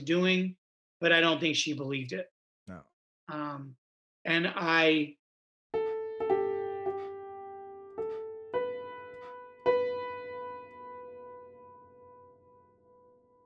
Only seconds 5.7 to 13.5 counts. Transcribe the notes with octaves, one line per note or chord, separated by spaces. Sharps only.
A4
A4
G4
G4
A4
B4
B4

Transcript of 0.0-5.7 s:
doing, but I don't think she believed it. No. Um, and I,